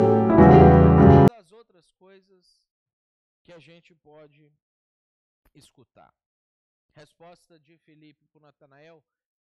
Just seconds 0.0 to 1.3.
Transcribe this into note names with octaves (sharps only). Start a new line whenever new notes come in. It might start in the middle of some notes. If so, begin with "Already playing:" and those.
Already playing: A2 F#3 C#4 G4 A4
E4
E2 C#3 E3 G3 F#4
G4
F#2 C#3 G3